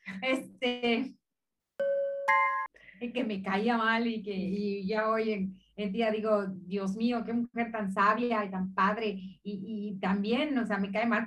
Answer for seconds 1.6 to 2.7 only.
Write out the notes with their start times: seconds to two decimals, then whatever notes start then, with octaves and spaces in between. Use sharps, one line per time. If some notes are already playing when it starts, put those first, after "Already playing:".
1.80 C#5
2.28 A5 C6 G#6 A#6 C7